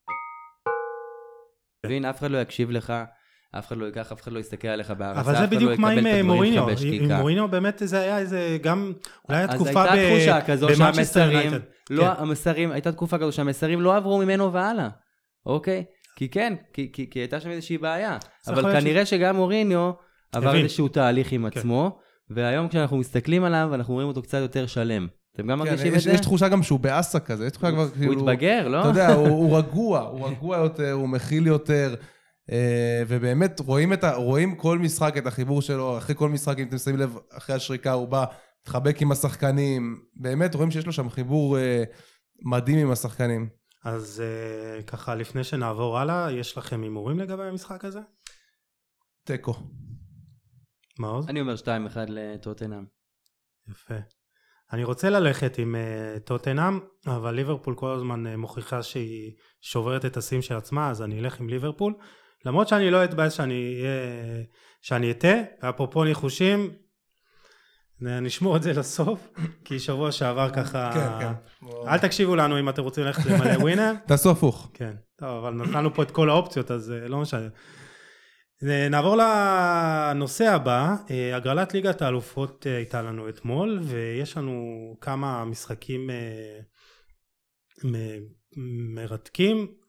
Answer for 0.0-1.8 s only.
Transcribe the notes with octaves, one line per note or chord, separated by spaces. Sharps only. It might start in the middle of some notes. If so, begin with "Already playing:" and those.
A#5 D#6 C7 C#7
A#4 B4 G#5 C6 D6 F#6